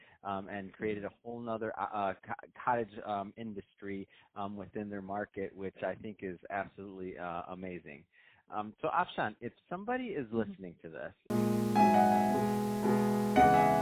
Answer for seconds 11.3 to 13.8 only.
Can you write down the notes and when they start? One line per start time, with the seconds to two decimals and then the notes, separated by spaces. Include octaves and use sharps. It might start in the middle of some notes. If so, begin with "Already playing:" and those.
Already playing: A#2 G#3 D#5
11.76 G#2 F#3 E5 G#5
11.94 D#5 F#5
12.12 E5 G#5
12.30 B2 G#3
12.83 B2 G#3
13.36 E2 C#3 G#3 D#5 F#5
13.54 E5 G#5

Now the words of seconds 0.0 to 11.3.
um, and created a whole nother uh, cottage um, industry industry um, within their market, which I think is absolutely uh, amazing. Um, so, Afshan, if somebody is mm-hmm. listening to this